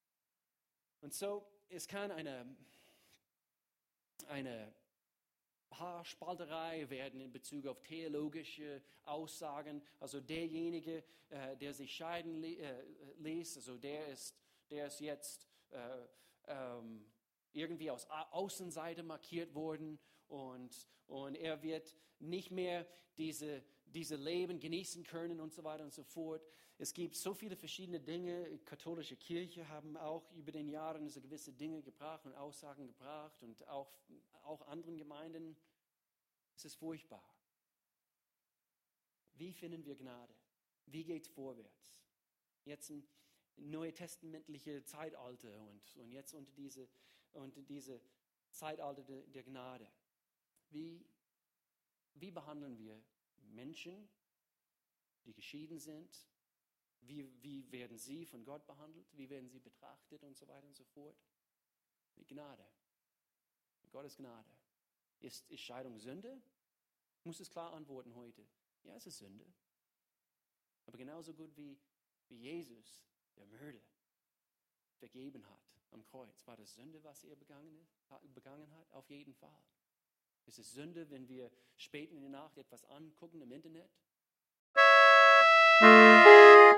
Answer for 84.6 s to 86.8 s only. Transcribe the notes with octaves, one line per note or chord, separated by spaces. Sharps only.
C#5 E5
A3 F4 D#5 F5
G#4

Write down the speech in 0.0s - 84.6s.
Und so, es kann eine, eine Haarspalterei werden in Bezug auf theologische Aussagen. Also derjenige, äh, der sich scheiden äh, ließ, also der ist, der ist jetzt äh, ähm, irgendwie aus Außenseite markiert worden und, und er wird nicht mehr diese, diese Leben genießen können und so weiter und so fort. Es gibt so viele verschiedene Dinge. Die katholische Kirche haben auch über den Jahren so gewisse Dinge gebracht und Aussagen gebracht und auch, auch anderen Gemeinden. Es ist furchtbar. Wie finden wir Gnade? Wie geht es vorwärts? Jetzt ein neutestamentliche Zeitalter und, und jetzt unter diese und diese Zeitalter der Gnade. Wie, wie behandeln wir Menschen, die geschieden sind? Wie, wie werden sie von Gott behandelt? Wie werden sie betrachtet und so weiter und so fort? Mit Gnade. Mit Gottes Gnade. Ist, ist Scheidung Sünde? Muss es klar antworten heute. Ja, es ist Sünde. Aber genauso gut wie, wie Jesus, der Mörder, vergeben hat am Kreuz. War das Sünde, was er begangen, begangen hat? Auf jeden Fall. Ist es Sünde, wenn wir spät in der Nacht etwas angucken im Internet,